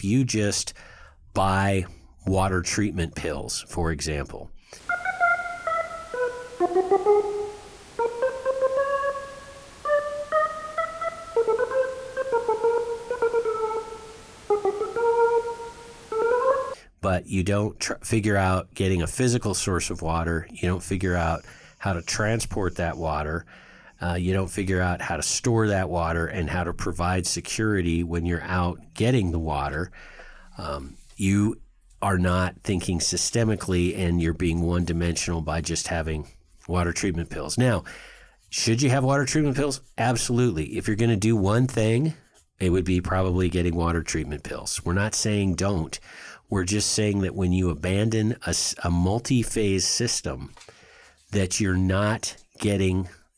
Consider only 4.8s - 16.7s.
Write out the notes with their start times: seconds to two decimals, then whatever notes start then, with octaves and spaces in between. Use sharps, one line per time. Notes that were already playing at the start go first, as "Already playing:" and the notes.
4.89 F5
5.05 F#5
5.21 F5
5.67 E5
6.14 B4
6.60 F4
6.75 F#4
6.91 G4
7.06 G#4
7.99 A#4
8.22 C5
8.45 C5
8.62 C5
8.77 C#5
9.85 D5
10.32 D#5
10.78 E5
11.01 E5
11.36 A#4
11.47 A4
11.59 B4
11.71 C5
12.17 C5
12.32 A#4
12.48 A4
12.64 A#4
13.10 B4
13.22 A#4
13.33 A#4
13.45 A4
14.50 G#4
14.65 G4
14.80 A4
14.96 A#4
16.12 A4
16.22 A#4
16.31 B4
16.41 C5
16.50 C#5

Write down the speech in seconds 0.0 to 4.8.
you just buy water treatment pills, for example,